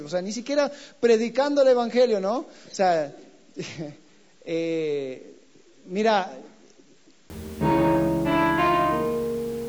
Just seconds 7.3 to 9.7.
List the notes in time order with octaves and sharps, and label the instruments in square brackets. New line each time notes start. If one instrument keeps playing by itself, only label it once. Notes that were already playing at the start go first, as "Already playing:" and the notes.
Already playing: [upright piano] F1 D#2 D#3
[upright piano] C#2 C#3 E3 [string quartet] C#4 D#4
[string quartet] D4 E4
D#4 F4
[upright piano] A#3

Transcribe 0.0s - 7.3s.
O sea, ni siquiera predicando el Evangelio, ¿no? O sea, eh, mira,